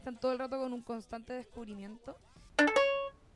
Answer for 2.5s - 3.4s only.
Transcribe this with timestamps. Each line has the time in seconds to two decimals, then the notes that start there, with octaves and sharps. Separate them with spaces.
2.59 D4
2.67 A4
2.76 C#5